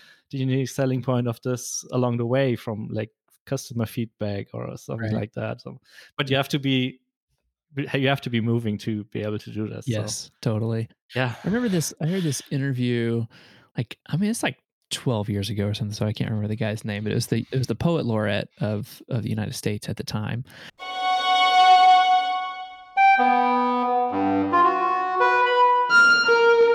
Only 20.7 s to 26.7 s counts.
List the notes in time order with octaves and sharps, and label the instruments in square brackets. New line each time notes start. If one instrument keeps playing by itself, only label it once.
[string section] F#5 C#6
[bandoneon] G5
B3
G2
F4
F#4
B4
B5
[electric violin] F6
A#4